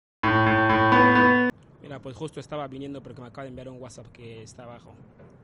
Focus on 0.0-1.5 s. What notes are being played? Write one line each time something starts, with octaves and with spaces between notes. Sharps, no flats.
A2
A2
A2
B3
B3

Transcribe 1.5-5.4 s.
Mira, pues justo estaba viniendo porque me acaba de enviar un WhatsApp que está abajo.